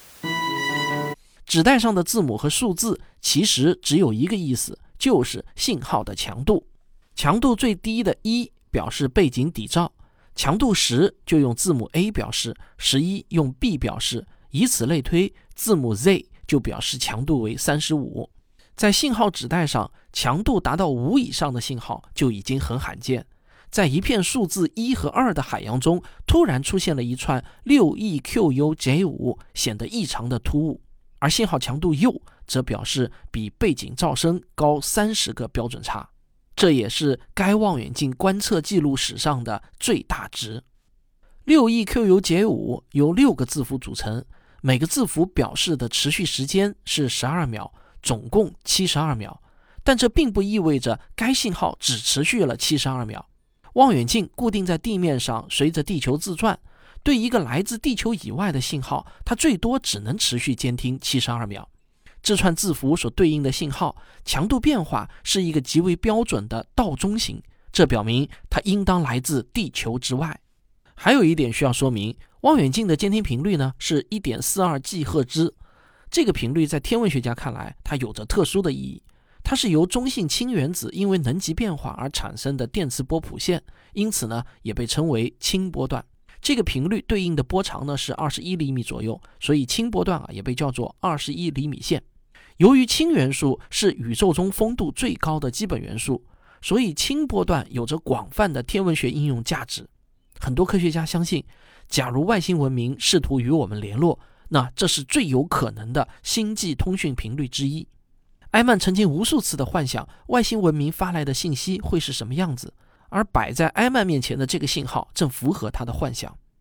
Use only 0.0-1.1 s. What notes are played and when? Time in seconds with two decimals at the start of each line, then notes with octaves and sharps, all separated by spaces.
0.24 E3 B5
0.47 C#3
0.57 B5
0.69 D3
0.90 D3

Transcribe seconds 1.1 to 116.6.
纸袋上的字母和数字其实只有一个意思，就是信号的强度。强度最低的一表示背景底噪，强度十就用字母 A 表示，十一用 B 表示，以此类推，字母 Z 就表示强度为三十五。在信号纸带上，强度达到五以上的信号就已经很罕见。在一片数字一和二的海洋中，突然出现了一串六 EQUJ 五，显得异常的突兀。而信号强度 U 则表示比背景噪声高三十个标准差，这也是该望远镜观测记录史上的最大值。六 EQUJ 五由六个字符组成，每个字符表示的持续时间是十二秒。总共七十二秒，但这并不意味着该信号只持续了七十二秒。望远镜固定在地面上，随着地球自转。对一个来自地球以外的信号，它最多只能持续监听七十二秒。这串字符所对应的信号强度变化是一个极为标准的倒钟形，这表明它应当来自地球之外。还有一点需要说明，望远镜的监听频率呢是一点四二 G 赫兹。这个频率在天文学家看来，它有着特殊的意义。它是由中性氢原子因为能级变化而产生的电磁波谱线，因此呢，也被称为氢波段。这个频率对应的波长呢是二十一厘米左右，所以氢波段啊也被叫做二十一厘米线。由于氢元素是宇宙中丰度最高的基本元素，所以氢波段有着广泛的天文学应用价值。很多科学家相信，假如外星文明试图与我们联络，那这是最有可能的星际通讯频率之一。埃曼曾经无数次的幻想外星文明发来的信息会是什么样子，而摆在埃曼面前的这个信号正符合他的幻想。